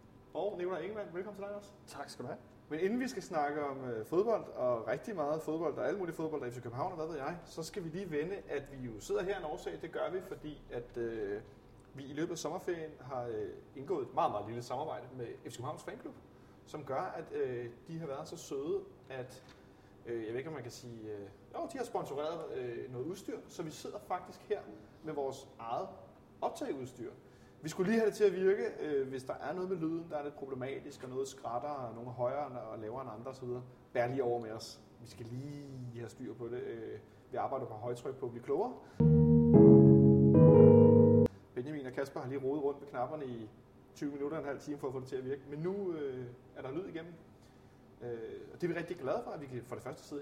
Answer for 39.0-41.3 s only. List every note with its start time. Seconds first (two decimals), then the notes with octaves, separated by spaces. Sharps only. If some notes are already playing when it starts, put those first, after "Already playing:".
Already playing: E2 D#3 A#3 A#4
39.54 F#2 C#3 G#3 C#4 E4 G#4
40.34 G#2 D#3 A#3 D#4 B4
40.48 G#4
40.54 A#4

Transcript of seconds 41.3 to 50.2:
Benjamin og Kasper har lige rodet rundt med knapperne i 20 minutter og en halv time for at få det til at virke. Men nu øh, er der lyd igennem. Øh, og det er vi rigtig glade for, at vi kan for det første sidde